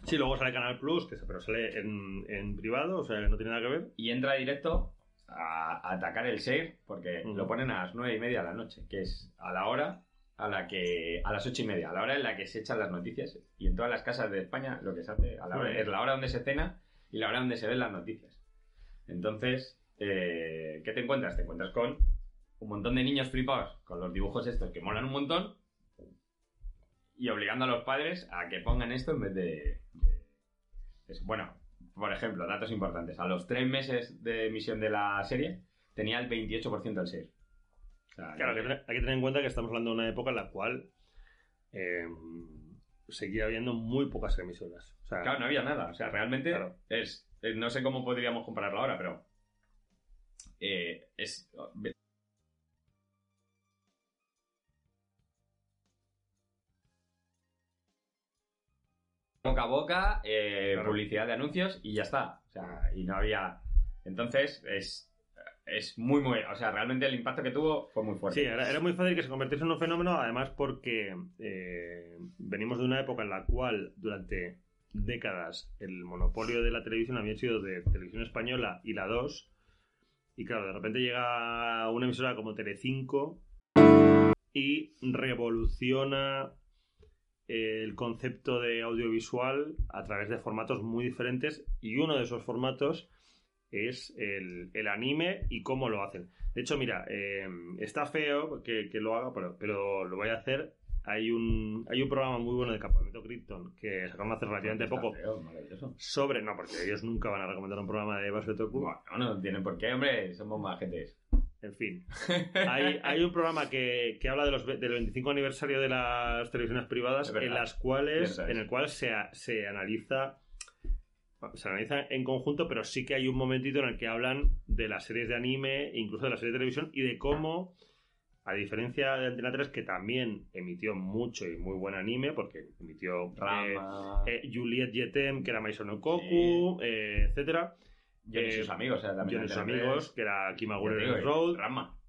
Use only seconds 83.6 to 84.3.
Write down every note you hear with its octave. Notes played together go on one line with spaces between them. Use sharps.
G2 D3 A3 E4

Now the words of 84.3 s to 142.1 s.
y revoluciona el concepto de audiovisual a través de formatos muy diferentes y uno de esos formatos es el, el anime y cómo lo hacen. De hecho, mira, eh, está feo que, que lo haga, pero, pero lo voy a hacer. Hay un, hay un programa muy bueno de Campamento Krypton que sacaron hace relativamente poco feo, sobre... No, porque ellos nunca van a recomendar un programa de Basket Toku. Bueno, no tienen por qué, hombre. Somos más gente. En fin. Hay, hay un programa que, que habla de los, del 25 aniversario de las televisiones privadas verdad. en las cuales en el cual se, analiza se analiza en conjunto, pero sí que hay un momentito en el que hablan de las series de anime, incluso de las series de televisión, y de cómo, a diferencia de Antena 3, que también emitió mucho y muy buen anime, porque emitió eh, eh, Juliet Yetem, que era Maison Okoku, eh, etcétera. Yo y eh, sus amigos, o sea, también John y sus amigos, 3. que era Kimagure y Road. Rama.